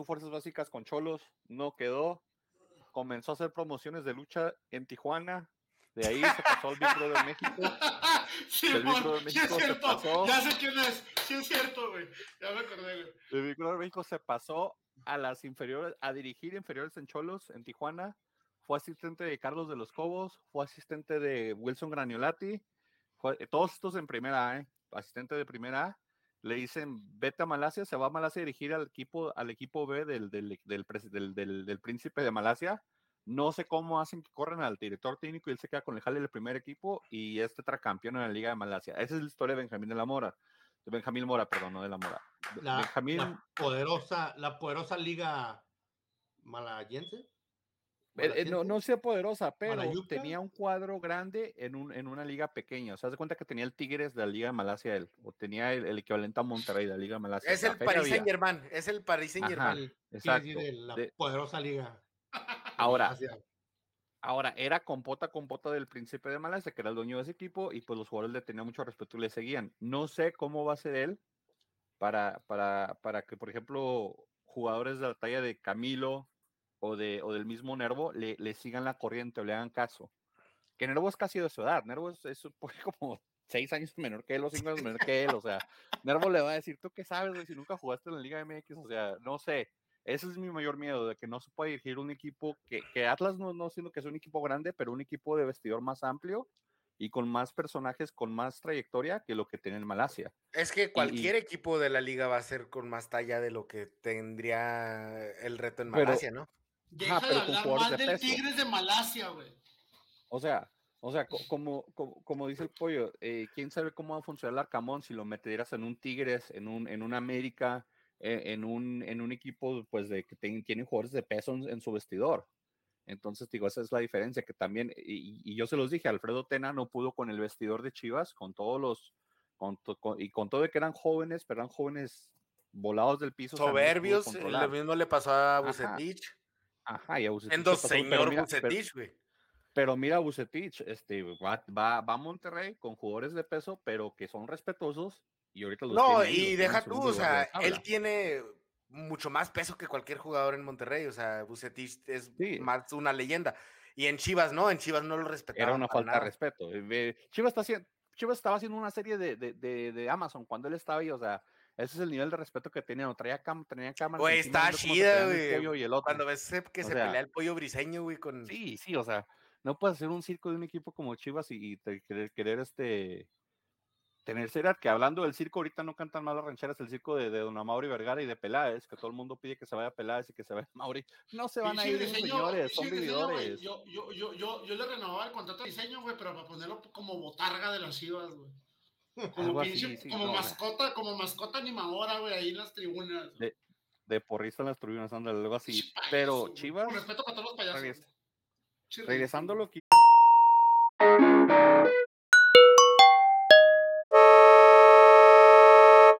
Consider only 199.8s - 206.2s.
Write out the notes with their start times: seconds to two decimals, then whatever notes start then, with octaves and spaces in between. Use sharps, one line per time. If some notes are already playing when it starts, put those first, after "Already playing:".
199.92 A#5
201.00 G#4 D#5 A#5
201.19 C#4 F4
201.48 B1 D#3 D5 A#5
201.85 B4
202.33 F#6
202.55 B4
202.78 C#6
202.99 G5
203.51 D#5
204.13 A4 C#5 D#5